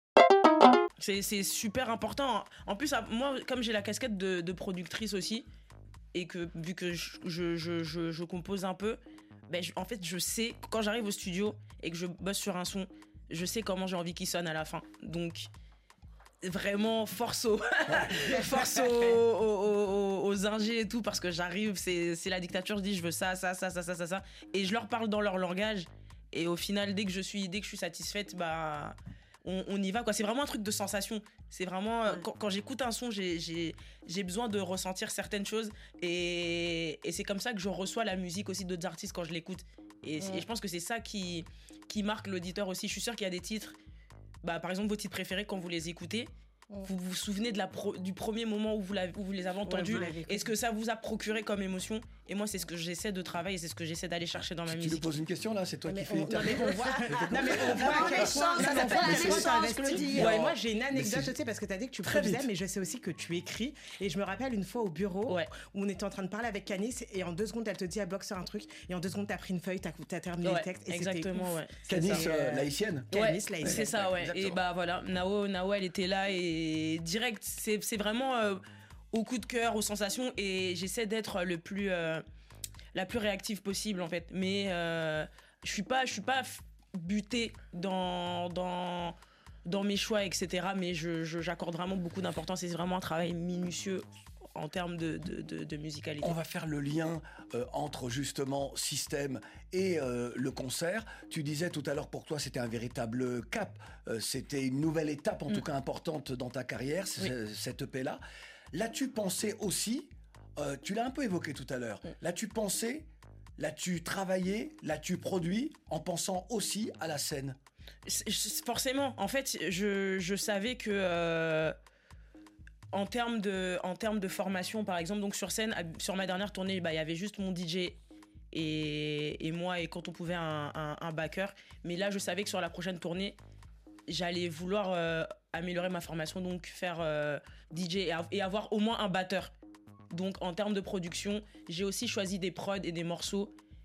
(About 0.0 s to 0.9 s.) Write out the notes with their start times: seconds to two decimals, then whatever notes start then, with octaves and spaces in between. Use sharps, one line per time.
0.17 C5 E5 F5
0.30 G4
0.44 D#4 E4
0.61 F3 A3 B3
0.73 F4 G#4